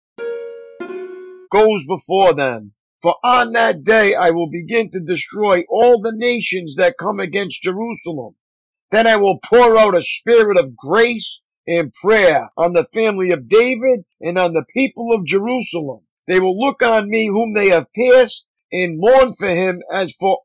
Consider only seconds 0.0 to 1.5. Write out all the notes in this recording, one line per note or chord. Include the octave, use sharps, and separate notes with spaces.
A#4 C#5
F4
F#4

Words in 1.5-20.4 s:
goes before them. For on that day I will begin to destroy all the nations that come against Jerusalem. Then I will pour out a spirit of grace and prayer on the family of David and on the people of Jerusalem. They will look on me whom they have pierced and mourn for him as for